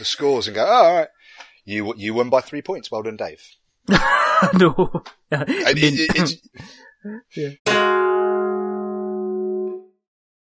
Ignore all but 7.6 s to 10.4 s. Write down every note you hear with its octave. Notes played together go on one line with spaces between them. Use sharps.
G#3 F#4 F5